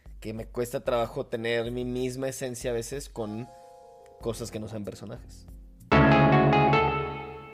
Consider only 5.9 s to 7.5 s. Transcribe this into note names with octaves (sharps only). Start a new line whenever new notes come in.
D2 C#3 G#3 C#4 E4 A4
G#4
F#4
G#4
A4